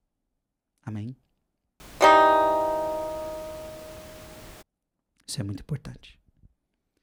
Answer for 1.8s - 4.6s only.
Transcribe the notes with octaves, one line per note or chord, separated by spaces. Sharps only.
E3 G3 D#4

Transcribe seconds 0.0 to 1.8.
Amém?